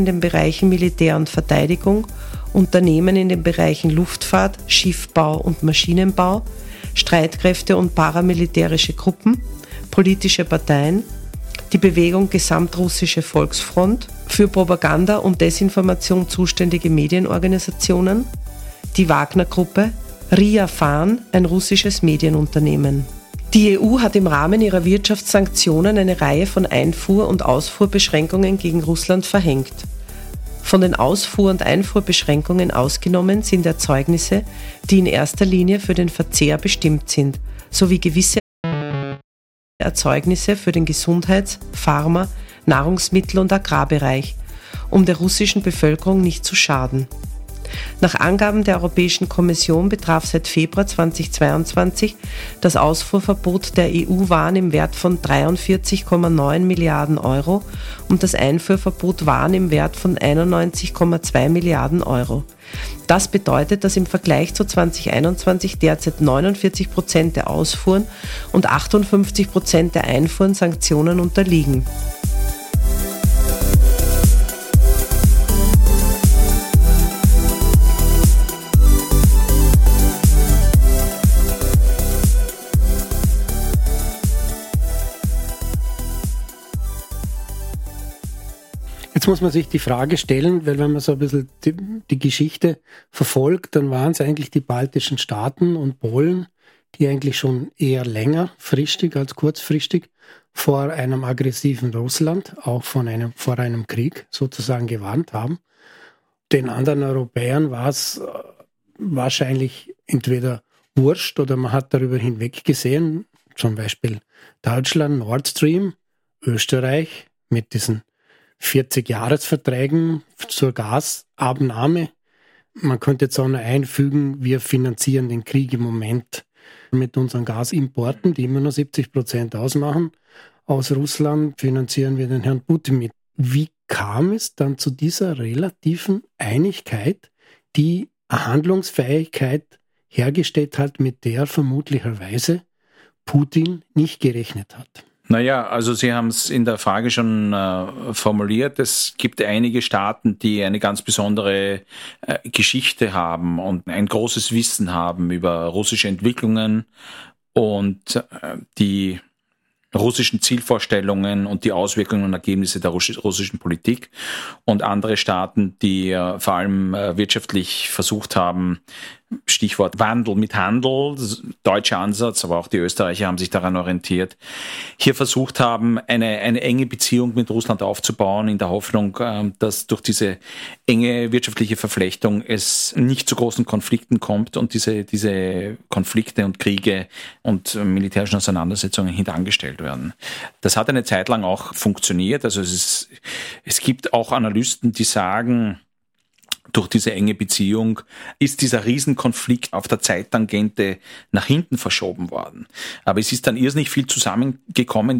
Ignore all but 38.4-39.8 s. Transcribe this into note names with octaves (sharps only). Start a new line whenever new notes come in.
E3
D3
C#3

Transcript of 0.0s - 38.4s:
den Bereichen Militär und Verteidigung, Unternehmen in den Bereichen Luftfahrt, Schiffbau und Maschinenbau, Streitkräfte und paramilitärische Gruppen, politische Parteien, die Bewegung Gesamtrussische Volksfront, für Propaganda und Desinformation zuständige Medienorganisationen, die Wagner-Gruppe, RIA Fan, ein russisches Medienunternehmen. Die EU hat im Rahmen ihrer Wirtschaftssanktionen eine Reihe von Einfuhr- und Ausfuhrbeschränkungen gegen Russland verhängt. Von den Ausfuhr- und Einfuhrbeschränkungen ausgenommen sind Erzeugnisse, die in erster Linie für den Verzehr bestimmt sind, sowie gewisse